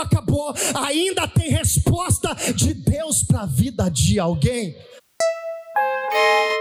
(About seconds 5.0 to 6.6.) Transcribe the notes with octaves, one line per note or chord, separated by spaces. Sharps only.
E5
C5 G#5
A4 D#5 C6 A#6 C#7